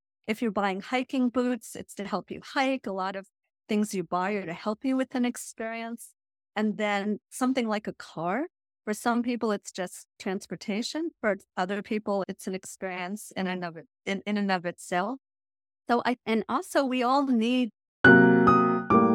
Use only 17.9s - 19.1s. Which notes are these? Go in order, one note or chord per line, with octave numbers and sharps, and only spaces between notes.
C3 F#3 A#3 F#6
D#6
A2 G3 A#3 D6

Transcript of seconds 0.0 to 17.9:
If you're buying hiking boots, it's to help you hike. A lot of things you buy are to help you with an experience. And then something like a car, for some people, it's just transportation. For other people, it's an experience in and of it, in, in and of itself. So I, and also we all need